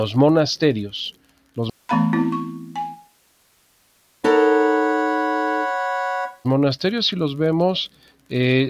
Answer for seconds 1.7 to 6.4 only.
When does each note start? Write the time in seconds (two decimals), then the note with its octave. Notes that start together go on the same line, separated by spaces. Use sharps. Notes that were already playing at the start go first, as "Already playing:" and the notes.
1.89 E3 A3 B3 F5 A#5 B5
2.13 B3 C4 E4
2.32 C#6
2.76 G#5
4.24 D#4 A4 A#4 C#5 F#5 B5